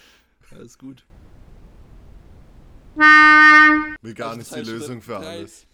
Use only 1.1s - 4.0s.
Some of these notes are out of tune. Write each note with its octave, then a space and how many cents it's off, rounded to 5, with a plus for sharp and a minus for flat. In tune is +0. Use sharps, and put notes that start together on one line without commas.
D#4 -35